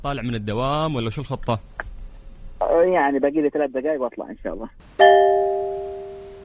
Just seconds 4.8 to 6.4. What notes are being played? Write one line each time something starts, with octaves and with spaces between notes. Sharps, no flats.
G4 D#5 F5 G#5 A6 G7